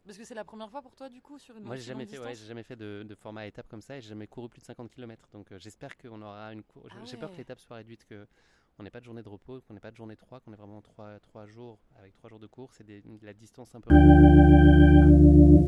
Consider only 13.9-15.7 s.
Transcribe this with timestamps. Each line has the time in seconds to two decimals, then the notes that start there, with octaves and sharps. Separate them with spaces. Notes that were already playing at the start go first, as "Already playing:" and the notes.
Already playing: D2 D3 F3 G5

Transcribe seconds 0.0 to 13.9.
Parce que c'est la première fois pour toi du coup sur une Moi, j'ai jamais fait, ouais, jamais fait de, de format à étape comme ça et j'ai jamais couru plus de 50 km. Donc, euh, j'espère qu'on aura une course. Ah j'ai peur que l'étape soit réduite, que on n'ait pas de journée de repos, qu'on n'ait pas de journée 3, qu'on ait vraiment 3, trois jours avec 3 jours de course et des- la distance un peu